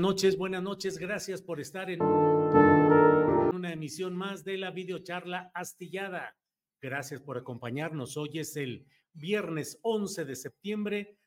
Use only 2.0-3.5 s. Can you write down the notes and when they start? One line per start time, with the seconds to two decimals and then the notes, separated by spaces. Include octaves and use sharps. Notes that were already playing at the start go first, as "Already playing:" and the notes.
Already playing: G2 D#3 A#3 D4 F4 A4
2.53 G2 D#3 A#3 D4 F4 A4
2.90 A#4
3.27 A#2 A3 D4 G4